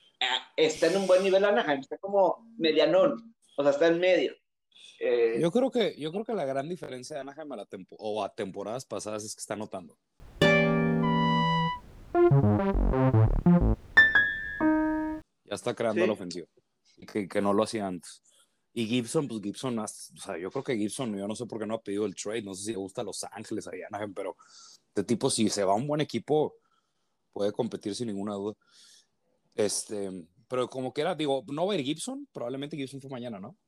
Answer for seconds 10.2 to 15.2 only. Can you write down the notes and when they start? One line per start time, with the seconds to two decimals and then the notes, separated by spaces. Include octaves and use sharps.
10.42 E3 A#3 C#4 G4 D5
11.04 B5
12.15 F4
12.31 C#3
12.43 G#2
12.59 G3
12.74 F#1
12.93 C3
13.14 A2
13.27 D1
13.46 F3
13.61 A1
13.97 A6
14.15 G#6
14.60 D#4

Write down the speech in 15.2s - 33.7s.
ya está creando ¿sí? la ofensiva, que, que no lo hacía antes. Y Gibson, pues Gibson, o sea, yo creo que Gibson, yo no sé por qué no ha pedido el trade, no sé si le gusta Los Ángeles, Anaheim, pero de tipo, si se va a un buen equipo, puede competir sin ninguna duda. Este, pero como quiera, digo, no va a ir Gibson, probablemente Gibson fue mañana, ¿no?